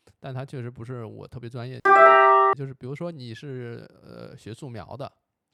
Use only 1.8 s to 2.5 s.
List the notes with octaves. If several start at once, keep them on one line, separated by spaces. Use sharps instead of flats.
G4
E5
A#5